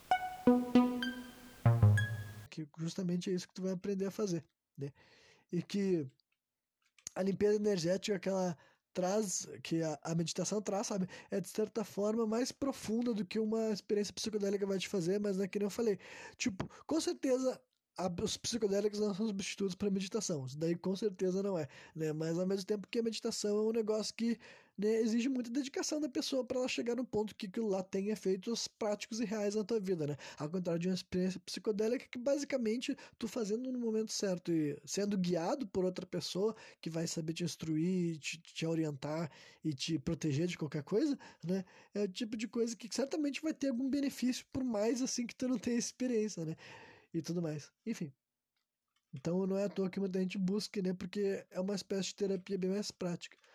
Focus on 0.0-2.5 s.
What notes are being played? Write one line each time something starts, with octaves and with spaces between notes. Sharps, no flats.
F#5
B3
B3
G6
A#2
G#2
G#6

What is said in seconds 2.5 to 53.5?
Que justamente é isso que tu vai aprender a fazer, né? E que a limpeza energética que ela traz, que a, a meditação traz, sabe? É de certa forma mais profunda do que uma experiência psicodélica vai te fazer, mas é que nem eu falei. Tipo, com certeza os psicodélicos não são substitutos para meditação. Isso daí com certeza não é, né? Mas ao mesmo tempo que a meditação é um negócio que né, exige muita dedicação da pessoa para ela chegar no ponto que aquilo lá tem efeitos práticos e reais na tua vida, né? Ao contrário de uma experiência psicodélica que basicamente tu fazendo no momento certo e sendo guiado por outra pessoa que vai saber te instruir, te, te orientar e te proteger de qualquer coisa, né? É o tipo de coisa que certamente vai ter algum benefício por mais assim que tu não tenha experiência, né? E tudo mais. Enfim. Então não é à toa que muita gente busca, né? Porque é uma espécie de terapia bem mais prática,